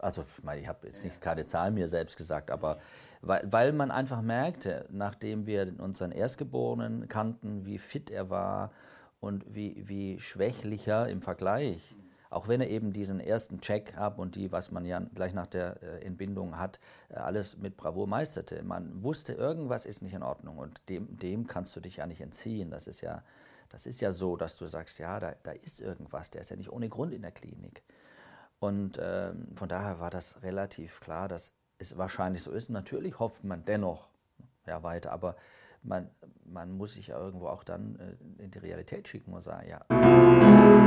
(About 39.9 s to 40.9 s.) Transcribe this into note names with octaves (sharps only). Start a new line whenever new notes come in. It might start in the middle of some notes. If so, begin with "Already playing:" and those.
Already playing: C2 B2 A3 E4
C2 F3
B2 G#3 A3 E4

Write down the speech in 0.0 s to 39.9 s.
Also ich meine, ich habe jetzt nicht keine Zahl mir selbst gesagt, aber weil, weil man einfach merkte, nachdem wir unseren Erstgeborenen kannten, wie fit er war und wie, wie schwächlicher im Vergleich auch wenn er eben diesen ersten Check-up und die, was man ja gleich nach der äh, Entbindung hat, äh, alles mit Bravour meisterte. Man wusste, irgendwas ist nicht in Ordnung und dem, dem kannst du dich ja nicht entziehen. Das ist ja, das ist ja so, dass du sagst, ja, da, da ist irgendwas, der ist ja nicht ohne Grund in der Klinik. Und ähm, von daher war das relativ klar, dass es wahrscheinlich so ist. Natürlich hofft man dennoch ja, weiter, aber man, man muss sich ja irgendwo auch dann äh, in die Realität schicken und sagen, ja,